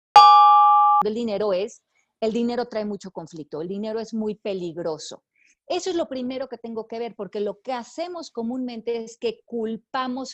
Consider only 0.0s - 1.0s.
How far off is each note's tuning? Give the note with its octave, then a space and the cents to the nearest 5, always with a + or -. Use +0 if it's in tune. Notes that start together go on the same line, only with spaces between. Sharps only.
G#5 +0 D6 +0